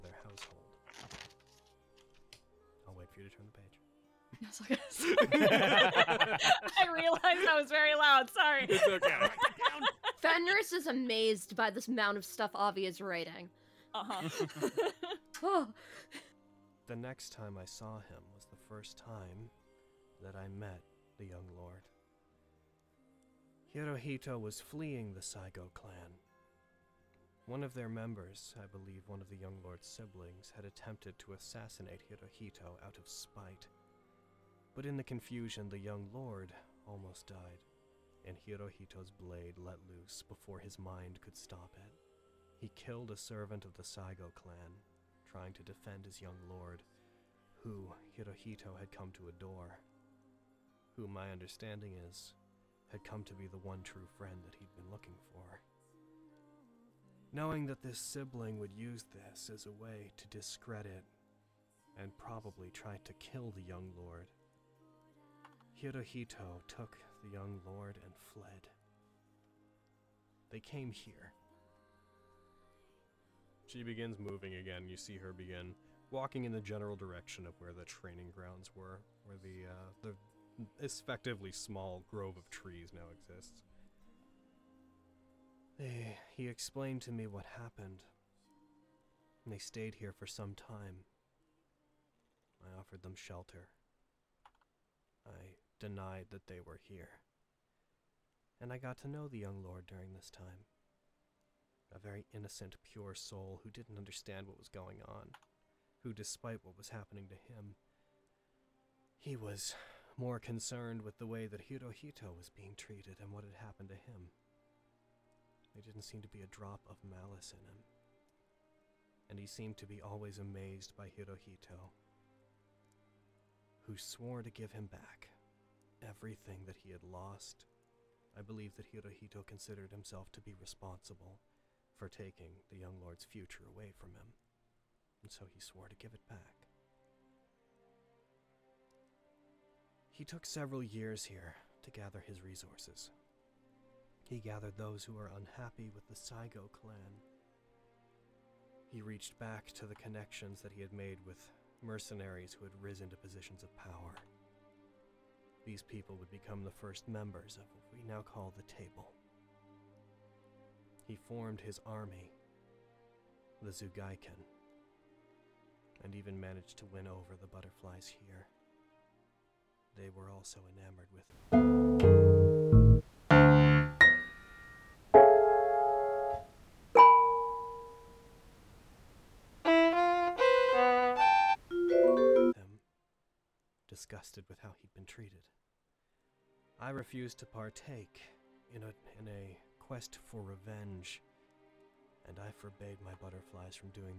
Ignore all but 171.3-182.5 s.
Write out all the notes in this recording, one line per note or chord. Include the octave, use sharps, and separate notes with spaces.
D2 B3 F5
F#2 D#3 G#4
G#1 A2
D2
A#6
G#4 A4 C#5 E5 F5 G#5
A#4 G#5 B5
E4
F4
B4 C5
B3
G5 A5
F4
F4 F#4 B4 C5 D5 E5
B3 C#6
G4 A4 C5
B3 F4 E6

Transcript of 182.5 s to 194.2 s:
him, disgusted with how he'd been treated. I refused to partake in a, in a quest for revenge, and I forbade my butterflies from doing